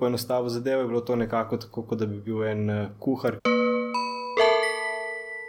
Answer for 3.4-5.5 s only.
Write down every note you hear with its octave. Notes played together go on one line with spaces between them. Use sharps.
A#3 B4
B5
A4 A#4 E5 A5
B6